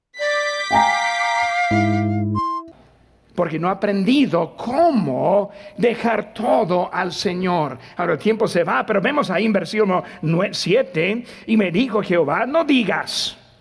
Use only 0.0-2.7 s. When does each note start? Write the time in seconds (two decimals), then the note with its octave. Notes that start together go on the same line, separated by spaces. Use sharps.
0.19 D5 D6 G6 B6
0.71 F5 G5 G#5 A#5
1.71 G#2 E4
2.35 C6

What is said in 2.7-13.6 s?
porque no ha aprendido cómo dejar todo al Señor. Ahora el tiempo se va, pero vemos ahí en versículo 7, y me dijo Jehová, no digas,